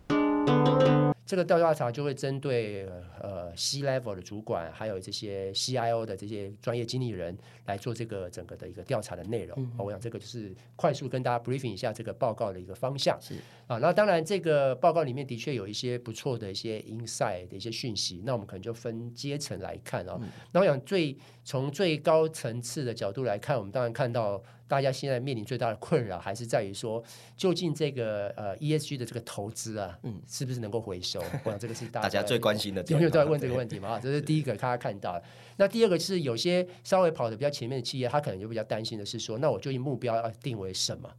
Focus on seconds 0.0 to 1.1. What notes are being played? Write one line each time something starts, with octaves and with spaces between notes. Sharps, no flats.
G#3 D4
D3 B3
C4
C4
D3 B3